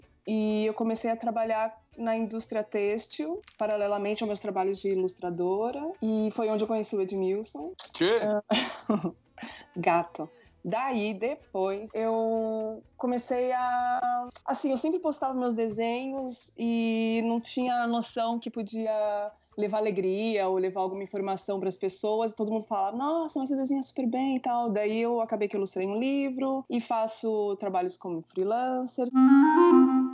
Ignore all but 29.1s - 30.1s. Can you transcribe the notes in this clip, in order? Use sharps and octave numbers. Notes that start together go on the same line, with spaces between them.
C4
C#4
D#4
F4
C4
C4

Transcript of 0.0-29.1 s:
E eu comecei a trabalhar na indústria têxtil, paralelamente aos meus trabalhos de ilustradora. E foi onde eu conheci o Edmilson. Tchê. Gato. Daí, depois, eu comecei a. Assim, eu sempre postava meus desenhos e não tinha noção que podia levar alegria ou levar alguma informação para as pessoas. Todo mundo falava, nossa, mas você desenha super bem e tal. Daí eu acabei que ilustrei um livro e faço trabalhos como freelancer.